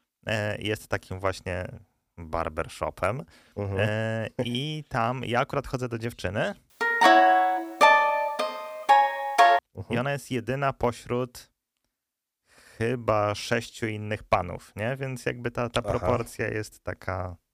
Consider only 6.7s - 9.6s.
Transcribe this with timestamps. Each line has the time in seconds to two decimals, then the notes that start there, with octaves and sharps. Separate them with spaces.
6.81 A#4
7.01 E4 C#5 F#5 A#5
7.81 D5 D#5 A5
8.39 C5 D#5
8.89 C#5 G#5 A#5
9.38 F4 A4 C#5 A#5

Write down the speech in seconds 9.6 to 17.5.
uh-huh. i ona jest jedyna pośród chyba sześciu innych panów, nie? Więc jakby ta, ta proporcja jest taka,